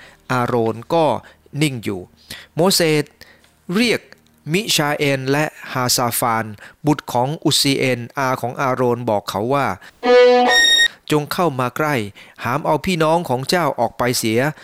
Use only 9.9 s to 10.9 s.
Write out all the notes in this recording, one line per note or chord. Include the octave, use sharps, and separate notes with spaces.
B3
A#6